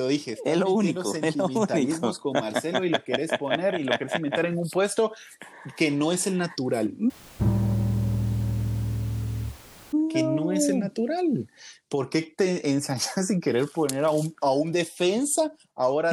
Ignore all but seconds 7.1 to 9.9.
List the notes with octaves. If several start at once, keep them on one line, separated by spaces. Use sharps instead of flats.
C#2 A2 G3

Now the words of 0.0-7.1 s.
lo dije, estás Es lo metiendo único, sentimentalismos único. con Marcelo y lo querés poner y lo querés inventar en un puesto que no es el natural,